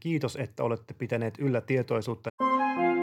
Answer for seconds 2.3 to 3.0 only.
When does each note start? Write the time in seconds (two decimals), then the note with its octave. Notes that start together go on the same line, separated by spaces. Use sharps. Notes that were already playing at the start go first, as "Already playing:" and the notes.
2.39 C4 C6
2.57 G#5
2.76 F3 F5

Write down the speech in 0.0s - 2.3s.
kiitos, että olette pitäneet yllä tietoisuutta